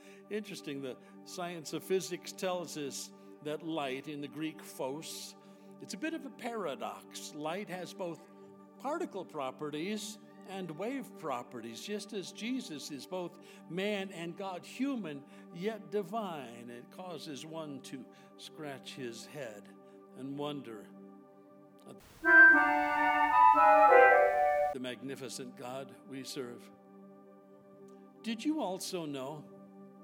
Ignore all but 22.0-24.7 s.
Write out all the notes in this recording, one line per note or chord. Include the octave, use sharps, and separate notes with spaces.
E4 F4 G6
D4 F#5 A5 A#5
A5 B5 D#6
D4 D#5 G#5 E6
F4 G4 B4 C5
D5 F#5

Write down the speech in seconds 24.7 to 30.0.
the magnificent God we serve. Did you also know